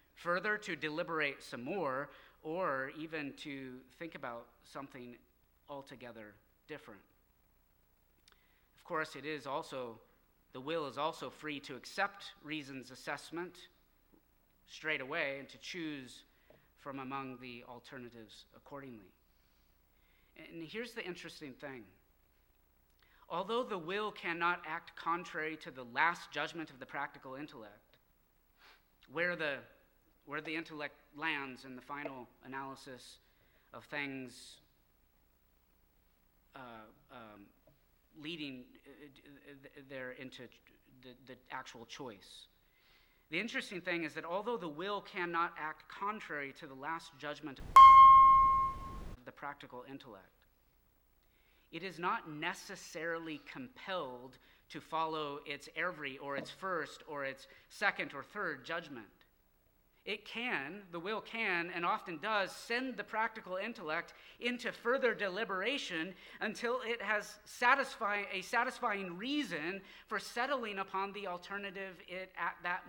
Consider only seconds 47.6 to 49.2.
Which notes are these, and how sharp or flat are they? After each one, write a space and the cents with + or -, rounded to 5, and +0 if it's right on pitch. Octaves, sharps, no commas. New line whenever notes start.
C6 +40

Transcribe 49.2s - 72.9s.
of the practical intellect, it is not necessarily compelled to follow its every or its first or its second or third judgment. It can, the will can, and often does, send the practical intellect into further deliberation until it has satisfy, a satisfying reason for settling upon the alternative it at that